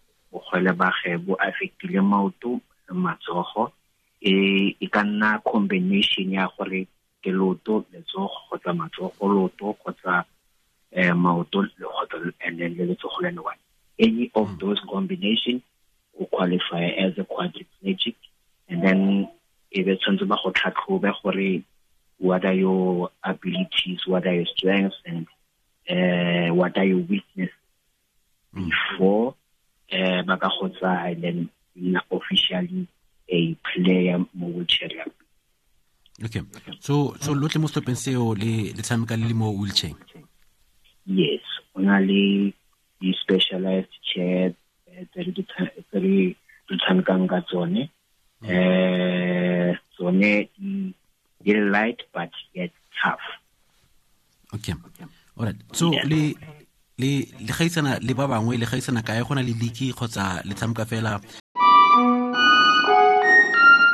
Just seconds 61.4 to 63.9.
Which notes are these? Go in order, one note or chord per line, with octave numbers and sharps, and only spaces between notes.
B5 D6
B3
D#6 F#6
G#4 F#5
A#6
F6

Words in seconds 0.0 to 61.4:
bogwele bage bo affectile maoto matsogo e e ka nna combination ya gore ke loto letsogo kgotsa matsogo loto kgotsa um maoto kgotsa and then le letsogo le one. Any of those combination o qualify as a quadriplegic and then e be tshwanetse ba go tlhatlhobe gore what are your abilities what are your strengths and uh, what are your weaknesses before uh, ba ka go tsaya and then na officially a player mo wheelchair rugby okay. So so lotlhe mo setlhopheng seo le le tshameka le le mo wheelchair? Yes o na le di-specialized chair tse re tshamekang ka tsone. Um tsone di light but yet tough. Okay. Alright. So le le le gaisana le ba bangwe le gaisana kae? Go na le league kgotsa le tshameka fela